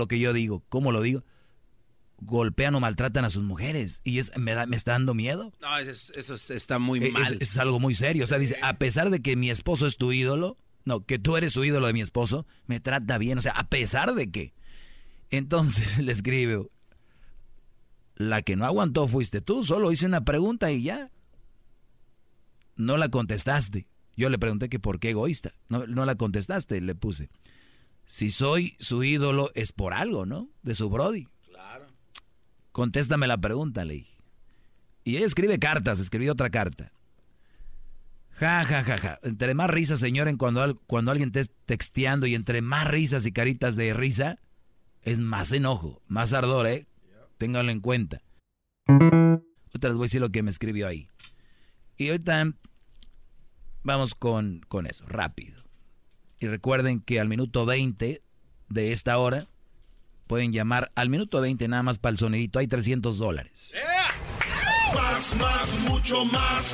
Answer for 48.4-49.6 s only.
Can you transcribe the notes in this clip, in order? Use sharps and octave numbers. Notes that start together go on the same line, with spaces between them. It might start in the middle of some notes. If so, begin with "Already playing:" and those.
C#3
E3
E3